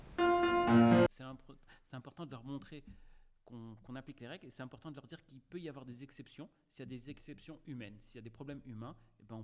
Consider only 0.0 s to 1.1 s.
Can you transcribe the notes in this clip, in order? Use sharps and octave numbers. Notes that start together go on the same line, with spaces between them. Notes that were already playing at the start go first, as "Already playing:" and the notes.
F4
F4
A#2
F3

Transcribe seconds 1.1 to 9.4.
C'est important de leur montrer qu'on applique les règles et c'est important de leur dire qu'il peut y avoir des exceptions. S'il y a des exceptions humaines, s'il y a des problèmes humains, eh ben on